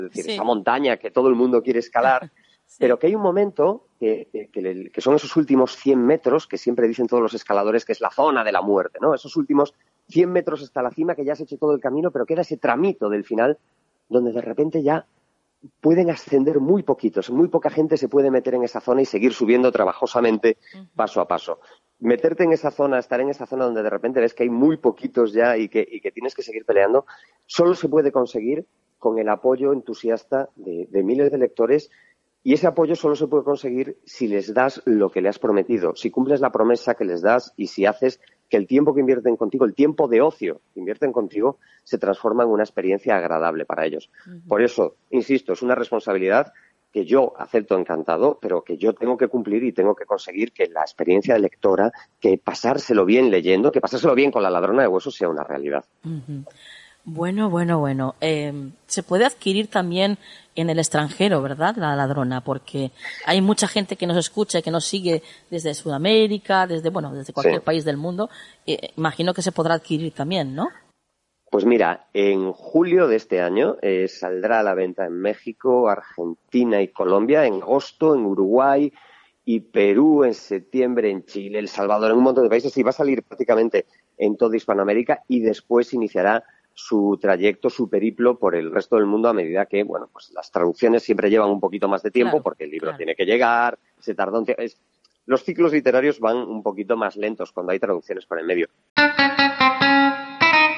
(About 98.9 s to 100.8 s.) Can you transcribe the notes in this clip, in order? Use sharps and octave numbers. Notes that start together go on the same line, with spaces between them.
D4
C#4
C#4
C4
C#4
E4
D#4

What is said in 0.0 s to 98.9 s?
Es decir, esa montaña que todo el mundo quiere escalar, pero que hay un momento que, que, que, son esos últimos 100 metros, que siempre dicen todos los escaladores que es la zona de la muerte, ¿no? Esos últimos 100 metros hasta la cima que ya has hecho todo el camino, pero queda ese tramito del final donde de repente ya pueden ascender muy poquitos, muy poca gente se puede meter en esa zona y seguir subiendo trabajosamente paso a paso. Meterte en esa zona, estar en esa zona donde de repente ves que hay muy poquitos ya y que, tienes que seguir peleando, solo se puede conseguir con el apoyo entusiasta de, de miles de lectores y ese apoyo solo se puede conseguir si les das lo que le has prometido, si cumples la promesa que les das y si haces que el tiempo que invierten contigo, el tiempo de ocio que invierten contigo, se transforma en una experiencia agradable para ellos. Por eso, insisto, es una responsabilidad que yo acepto encantado, pero que yo tengo que cumplir y tengo que conseguir que la experiencia de lectora, que pasárselo bien leyendo, que pasárselo bien con la ladrona de huesos sea una realidad. Bueno, bueno, bueno. Eh, se puede adquirir también en el extranjero, ¿verdad? La ladrona, porque hay mucha gente que nos escucha y que nos sigue desde Sudamérica, desde, bueno, desde cualquier país del mundo. Eh, imagino que se podrá adquirir también, ¿no? Pues mira, en julio de este año eh, saldrá a la venta en México, Argentina y Colombia, en agosto en Uruguay y Perú, en septiembre en Chile, El Salvador, en un montón de países y va a salir prácticamente en toda Hispanoamérica y después iniciará su trayecto, su periplo por el resto del mundo a medida que, bueno, pues las traducciones siempre llevan un poquito más de tiempo porque el libro tiene que llegar, se tarda un tiempo. Los ciclos literarios van un poquito más lentos cuando hay traducciones por el medio.